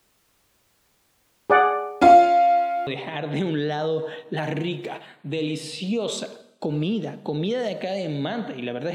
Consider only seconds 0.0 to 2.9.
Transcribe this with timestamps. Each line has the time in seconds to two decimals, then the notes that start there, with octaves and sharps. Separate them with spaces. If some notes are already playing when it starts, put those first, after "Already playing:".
1.50 G#4 D5 F#5
2.01 C#4 F4 F5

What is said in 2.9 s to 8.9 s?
dejar de un lado la rica, deliciosa comida, comida de acá de Manta, y la verdad